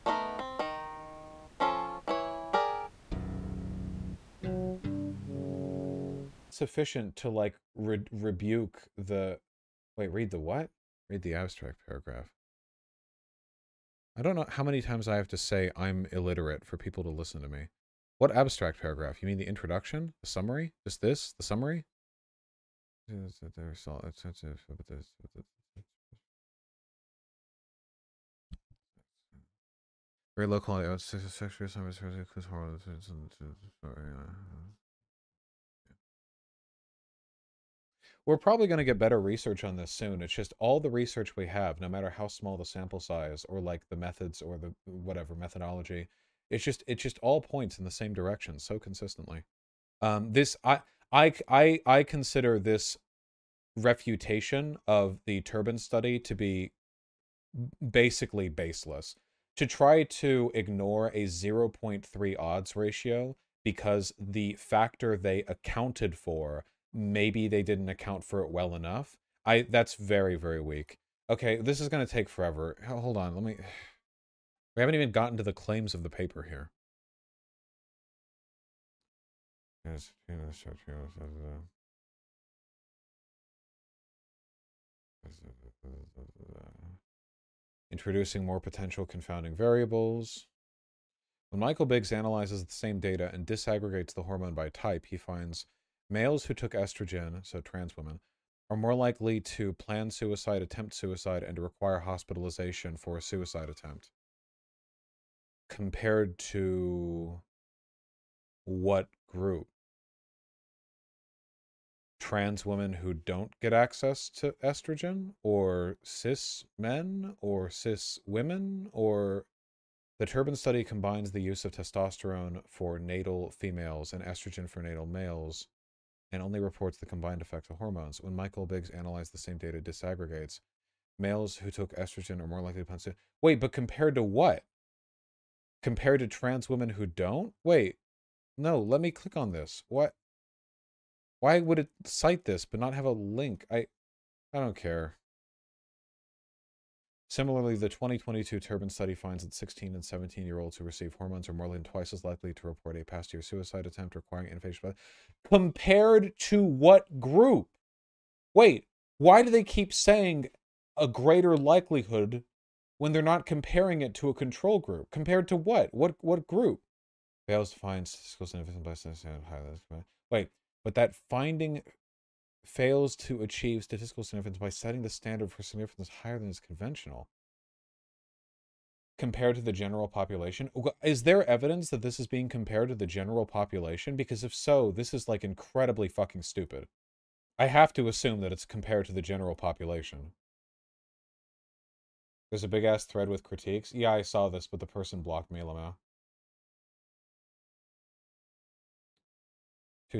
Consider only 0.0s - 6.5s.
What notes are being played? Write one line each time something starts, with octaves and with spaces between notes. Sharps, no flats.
A3 B3 D#4 F#4 A#4
C4
D#3 D#4
F3 C#4 F4 A4
E3 E4 C#5
G4 G#4 A#4 D5
D#1 B1 F#2
C2 A#2 E3 F#3
G2 C3 D#3 D4
F#2 C#3